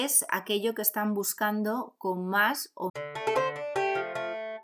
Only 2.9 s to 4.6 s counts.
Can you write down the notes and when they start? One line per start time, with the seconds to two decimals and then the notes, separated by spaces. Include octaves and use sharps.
2.96 D3
3.15 A3
3.27 A4
3.36 D3 C5
3.56 D4
3.76 A3 G4
3.95 F3
4.15 A3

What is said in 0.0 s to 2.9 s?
es aquello que están buscando con más o